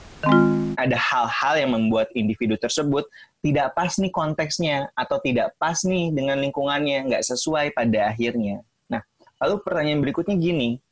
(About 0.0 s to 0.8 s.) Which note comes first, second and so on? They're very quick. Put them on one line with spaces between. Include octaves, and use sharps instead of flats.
D#3 C4 G#3 F4